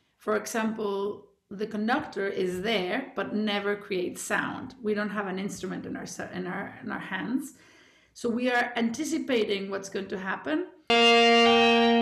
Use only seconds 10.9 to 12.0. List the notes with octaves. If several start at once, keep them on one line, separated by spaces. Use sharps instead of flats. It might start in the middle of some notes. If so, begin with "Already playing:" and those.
Already playing: A#3 F5
G5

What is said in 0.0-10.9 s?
for example, the conductor is there but never creates sound. We don't have an instrument in our in our in our hands, so we are anticipating what's going to happen,